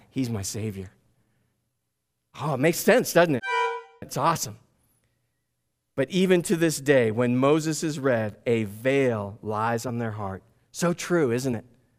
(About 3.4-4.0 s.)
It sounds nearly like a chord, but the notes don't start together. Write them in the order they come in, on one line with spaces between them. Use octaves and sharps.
G5 B4 A#4